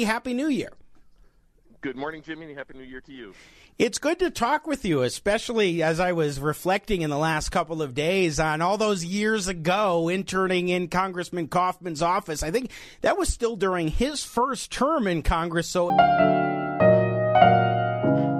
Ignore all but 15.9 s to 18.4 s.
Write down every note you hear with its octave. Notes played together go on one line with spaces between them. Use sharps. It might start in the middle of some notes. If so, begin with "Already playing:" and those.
Already playing: D3 F#3 G5
F5
D3 F#3 E5
A#2 F#3 D#5
F#5
A#2 F#3 F5
C#3 E3 G#3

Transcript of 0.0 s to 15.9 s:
Happy New Year. Good morning, Jimmy, and Happy New Year to you. It's good to talk with you, especially as I was reflecting in the last couple of days on all those years ago interning in Congressman Coffman's office. I think that was still during his first term in Congress, so